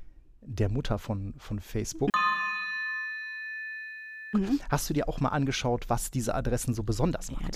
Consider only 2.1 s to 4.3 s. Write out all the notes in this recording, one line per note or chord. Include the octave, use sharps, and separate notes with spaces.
C6 D#6 A6 D#7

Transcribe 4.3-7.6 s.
Mhm. Hast du dir auch mal angeschaut, was diese Adressen so besonders Ja, macht?